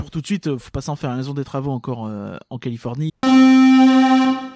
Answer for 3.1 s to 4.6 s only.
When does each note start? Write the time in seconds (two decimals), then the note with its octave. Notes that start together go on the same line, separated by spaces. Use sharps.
3.23 C4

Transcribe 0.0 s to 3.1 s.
pour tout de suite, euh, faut pas s'en faire. Ils ont des travaux encore euh, en Californie.